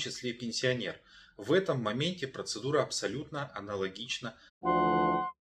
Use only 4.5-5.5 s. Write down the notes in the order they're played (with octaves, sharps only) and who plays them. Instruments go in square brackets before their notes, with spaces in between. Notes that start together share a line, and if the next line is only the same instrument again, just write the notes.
[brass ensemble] D2 E3 F3 [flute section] F#5 C6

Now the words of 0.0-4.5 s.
числе пенсионер. В этом моменте процедура абсолютно аналогична